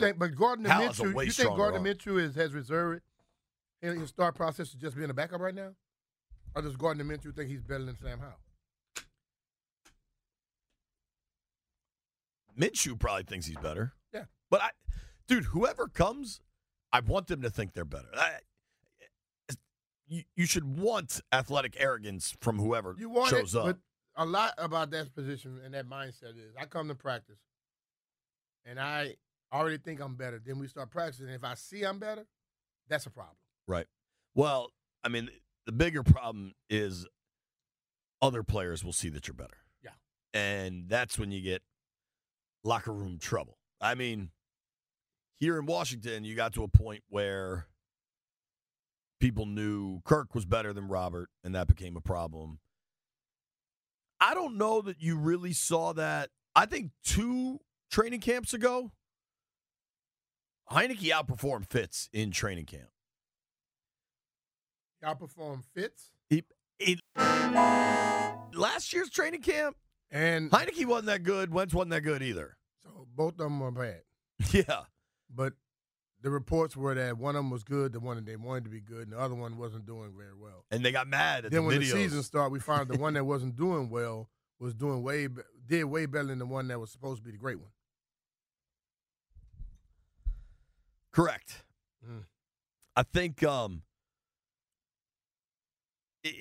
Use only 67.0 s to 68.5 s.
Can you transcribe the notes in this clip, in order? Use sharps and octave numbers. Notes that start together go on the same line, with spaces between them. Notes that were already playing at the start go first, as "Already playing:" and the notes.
A2 D#3 B3 C4 A5 E6
D#4 G4 G#4 E5 F5 B5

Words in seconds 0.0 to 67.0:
is think, but Gardner Howell Minshew, you think Gardner arm. Minshew is has reserved in his start process to just being a backup right now, or does Gardner Minshew think he's better than Sam Howell? Minshew probably thinks he's better. Yeah. But I, dude, whoever comes, I want them to think they're better. I, you, you should want athletic arrogance from whoever You want shows it, up. but a lot about that position and that mindset is I come to practice, and I already think I'm better. Then we start practicing. And if I see I'm better, that's a problem. right. Well, I mean, the bigger problem is other players will see that you're better. Yeah. And that's when you get locker room trouble. I mean, here in Washington, you got to a point where people knew Kirk was better than Robert, and that became a problem. I don't know that you really saw that. I think two training camps ago, Heinicke outperformed Fitz in training camp. Outperformed Fitz He, in